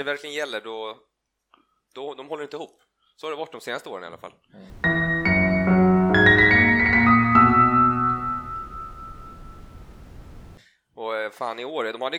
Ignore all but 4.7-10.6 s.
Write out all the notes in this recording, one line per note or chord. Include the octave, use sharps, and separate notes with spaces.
E3 A#6
F#2 C#7
F#3
G#2
G#6
A#6
B6
A#3 C#7
B6
C#7
A#2 B6
D#6
B2 E6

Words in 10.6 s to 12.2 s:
Och eh, fan i år, de hade